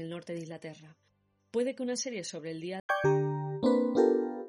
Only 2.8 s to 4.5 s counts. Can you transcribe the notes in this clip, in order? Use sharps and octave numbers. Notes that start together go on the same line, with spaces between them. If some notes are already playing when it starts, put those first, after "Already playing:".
D5 G5 C#6 D6 G6 G#6
D3 G4 A#5
A#3 C4 D4 B4
B3 D4 F4 G4 A4 A#4